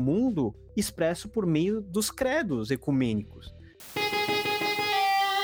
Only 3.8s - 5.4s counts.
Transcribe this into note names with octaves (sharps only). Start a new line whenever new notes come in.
G#4
G#4
G#4
G#4
G#4
G#4
G4